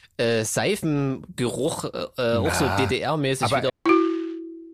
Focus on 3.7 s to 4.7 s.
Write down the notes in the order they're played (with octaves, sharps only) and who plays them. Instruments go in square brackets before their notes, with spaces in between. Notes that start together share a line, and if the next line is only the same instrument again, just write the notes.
[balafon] E4 F#4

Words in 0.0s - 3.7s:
äh, Seifengeruch, äh, auch so DDR-mäßig Aber wieder.